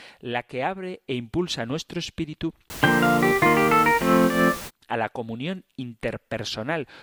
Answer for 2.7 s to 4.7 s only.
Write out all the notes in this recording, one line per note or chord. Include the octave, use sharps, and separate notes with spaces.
D3 F3 A#3 G5
F5
G4
D#3 A#3 F4
G4
A4
A#4
F3 A3 C4
D5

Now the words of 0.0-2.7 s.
la que abre e impulsa nuestro espíritu